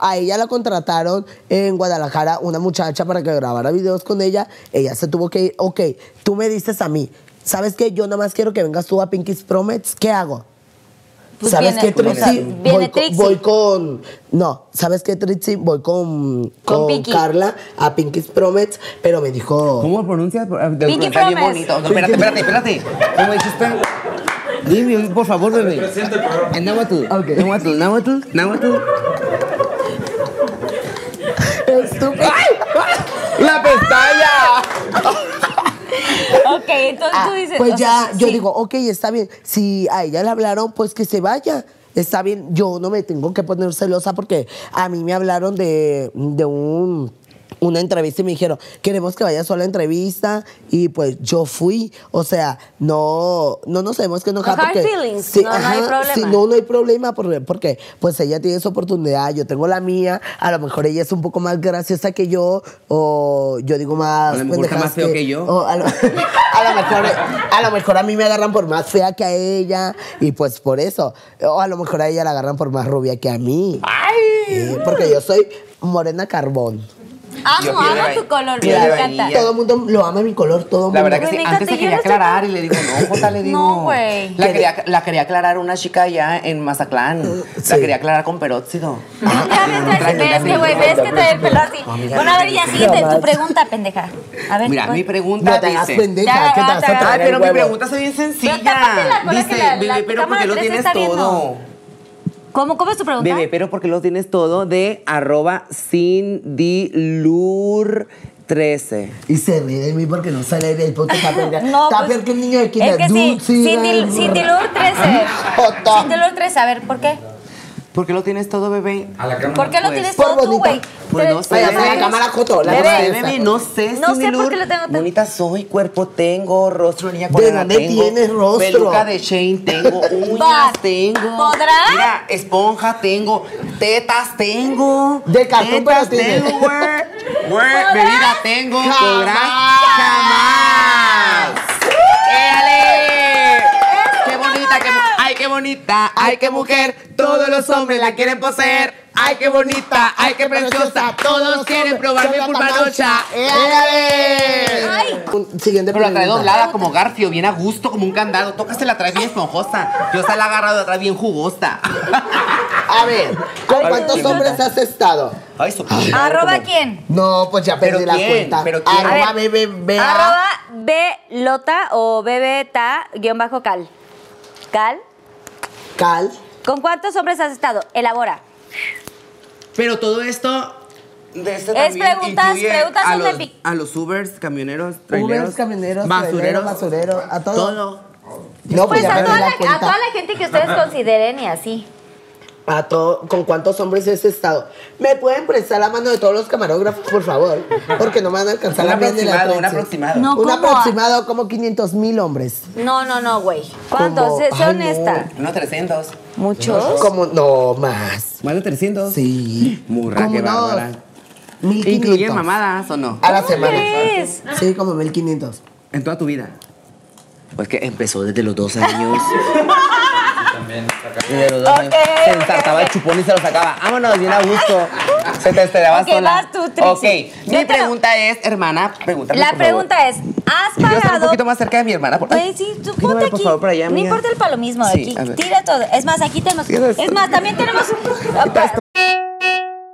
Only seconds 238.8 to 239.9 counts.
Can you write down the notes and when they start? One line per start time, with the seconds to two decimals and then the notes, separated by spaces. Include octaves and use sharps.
238.96 F#4
239.41 F#4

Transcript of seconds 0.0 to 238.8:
A ella la contrataron en Guadalajara una muchacha para que grabara videos con ella. Ella se tuvo que ir. Ok, tú me dices a mí, ¿sabes qué? Yo nada más quiero que vengas tú a Pinky's Promets. ¿Qué hago? Pues ¿Sabes viene- qué, Trixie? voy, con- Trixie. voy con. No, ¿sabes qué, Trixie? Voy con, con, Pinky. Carla a Pinky's Promets, pero me dijo. ¿Cómo lo pronuncias? Lo Pinky pronuncias bien bonito. No, espérate, espérate, espérate. ¿Cómo dijiste? Dime, por favor, bebé. Presenta el programa. En náhuatl. Ok. Náhuatl, náhuatl, náhuatl. Estúpido. ¡La pestaña! Ok, entonces tú dices. Pues ya, sea, yo sí. digo, ok, está bien. Si a ella le hablaron, pues que se vaya. Está bien, yo no me tengo que poner celosa porque a mí me hablaron de, de un, una entrevista y me dijeron, queremos que vayas a la entrevista y pues yo fui. O sea, no, no nos tenemos que enojar No porque... feelings, no, no hay problema. sí, no, no hay problema porque, porque pues ella tiene su oportunidad, yo tengo la mía, a lo mejor ella es un poco más graciosa que yo o yo digo más... A lo mejor está más feo que yo. o a, lo, a lo mejor, a lo mejor a mí me agarran por más fea que a ella y pues por eso. O a lo mejor a ella la agarran por más rubia que a mí. Eh, porque yo soy morena carbón. Amo, amo tu color, me encanta. Todo el mundo lo ama mi color, todo el La mundo. verdad que sí, antes se quería aclarar y le digo, no, Jota, le digo. No, güey. La quería, la quería aclarar una chica allá en Mazatlán. La Sí. quería aclarar con peróxido. Ves, ves, ves que, güey, ves que trae el pelo así. Bueno, a ver, ya síguete tu pregunta, pendeja. A ver. Mira, mi pregunta dice... pendeja, que te Ay, pero mi pregunta es bien sencilla. La Dice, la- la bebé, pero cámara porque lo tienes todo. ¿Cómo, ¿Cómo es tu pregunta? Bebé, pero porque lo tienes todo de arroba Cindy 13. Y se ríe de mí porque no sale del puto Tupper. No, Tupper, pues, que el niño de Es kinder. que sí, Dulce, Cindy, ay, Cindy Lur 13. Joto. Cindy Lur 13, a ver, ¿por qué? ¿Por qué lo tienes todo, bebé? A la cámara. ¿Por qué lo Pues, tienes por todo tú, bonita. güey? Pues no sé. llamas- la cámara, Joto, la Bebé, Bebé, bebé, no sé, No sé por qué lo tengo tan- Bonita soy, cuerpo tengo, rostro niña ¿De dónde tengo. tienes rostro? Peluca de Shane tengo, uñas tengo. ¿podrá? Mira, esponja tengo, tetas tengo. De cartón, pero tiene. tengo, güey. Güey, ¿Podrá? bebida tengo, podrás jamás. ¡Éale! ¡Qué bonita, qué, mu- ay, qué bonita, ay, qué mujer! Todos los hombres la quieren poseer. ¡Ay, qué bonita, ay, qué preciosa! Todos quieren probar mi pulpanocha. Ay. Siguiente Pero la trae pregunta. doblada como garfio, bien a gusto, como un candado. Tócase la trae bien esponjosa. Yo se la he agarrado atrás bien jugosa. A ver, ¿con cuántos hombres has estado? Ay, su ¿Arroba quién? No, pues ya perdí ¿Pero la quién? cuenta. ¿Pero quién? Arroba A ver, BBBA. Arroba Blota o bebeta guion bajo cal. Cal. Cal. ¿Con cuántos hombres has estado? Elabora. Pero todo esto. De este Es preguntas- preguntas a los, pic- a los Ubers, camioneros, traileros, Ubers, camioneros, basureros, basureros, a todo. Todo. No, pues, Pues ya a toda, la, la, a toda la gente que ustedes consideren y así. A todo, ¿Con cuántos hombres has estado? ¿Me pueden prestar la mano de todos los camarógrafos, por favor? Porque no me van a alcanzar Un la mía ni la aproximado, un aproximado. No, Un aproximado como 500 mil hombres. No, no, no, güey. ¿Cuántos? Sé, honesta. Unos 300. ¿Muchos? Como, no, más. ¿Más de 300? Sí. Murra, qué bárbara. 1500. ¿Incluyen mamadas o no? A la ¿Cómo semana. Sí, como 1500. En toda tu vida. Pues que empezó desde los dos años. Desde los dos años. Se ensartaba el chupón y se lo sacaba. Vámonos, bien a gusto. Se te esperaba Ok, sola. vas tú. Ok, Yo mi te lo- pregunta es, hermana, pregúntame. La por favor. pregunta es, ¿has estar un pagado? poquito más cerca de mi hermana. Por... Güey, sí, tú ponte por aquí. favor, por allá, no amiga. importa el palomismo de Sí, aquí. Tira todo. Es más, aquí tenemos. Es más, también tenemos.